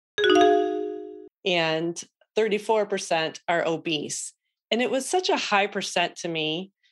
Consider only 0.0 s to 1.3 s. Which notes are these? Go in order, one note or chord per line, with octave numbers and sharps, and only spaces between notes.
G#4
F#4
D#4
F5
G#4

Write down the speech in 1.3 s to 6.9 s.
and 34% are obese. And it was such a high percent to me